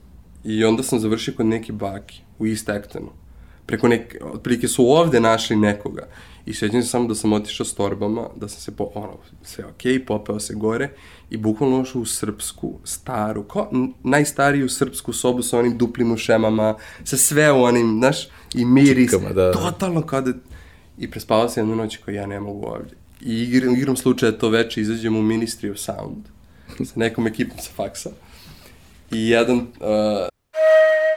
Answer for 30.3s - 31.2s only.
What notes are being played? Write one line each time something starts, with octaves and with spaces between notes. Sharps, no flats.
D#5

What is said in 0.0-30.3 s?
I onda sam završio kod neke baki u East Actonu. Preko neke, otprilike su ovde našli nekoga. I sjećam se samo da sam otišao s torbama, da sam se, po, ono, sve okej, popeo se gore i bukvalno ušao u srpsku, staru, n- najstariju srpsku sobu sa onim duplim ušemama, sa sve u onim, znaš, i miris. Čipkama, da. Totalno kao da... I prespavao sam jednu noć kao ja ne mogu ovdje. I igram, igram slučaja to veče izađem u Ministry of Sound sa nekom ekipom sa faksa. I jedan, uh,